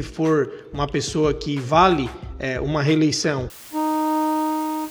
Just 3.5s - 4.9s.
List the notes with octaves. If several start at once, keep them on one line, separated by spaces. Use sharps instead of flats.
D#4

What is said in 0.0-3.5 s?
for uma pessoa que vale é, uma reeleição,